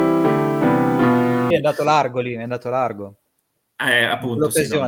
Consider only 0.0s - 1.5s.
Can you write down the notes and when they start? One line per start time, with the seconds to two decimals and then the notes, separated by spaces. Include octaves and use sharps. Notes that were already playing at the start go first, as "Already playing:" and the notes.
Already playing: E3 G3 C4 E4 G4
0.24 D3 A3 E4 G4
0.61 C3 E3 G3 B3 D4
0.99 B2 B3 F4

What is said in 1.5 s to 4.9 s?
È andato largo lì, è andato largo. Eh, appunto, L'occasione sì, no.